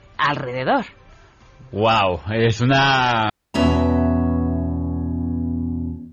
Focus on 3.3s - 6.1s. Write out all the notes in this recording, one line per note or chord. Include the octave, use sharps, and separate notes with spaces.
E2 B2 C#4 E5 A#5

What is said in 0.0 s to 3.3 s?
alrededor. Wow, es una.